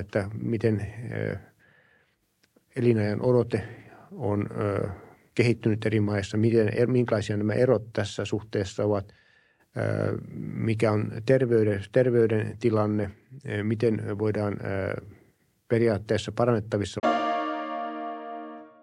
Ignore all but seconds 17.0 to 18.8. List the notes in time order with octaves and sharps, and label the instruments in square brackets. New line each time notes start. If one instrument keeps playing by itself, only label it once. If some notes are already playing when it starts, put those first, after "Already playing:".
[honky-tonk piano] A#3 D#4 C#5 D5 F5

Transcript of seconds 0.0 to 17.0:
että miten elinajan odote on kehittynyt eri maissa, miten, minkälaisia nämä erot tässä suhteessa ovat– mikä on terveyden, terveyden tilanne, miten voidaan periaatteessa parannettavissa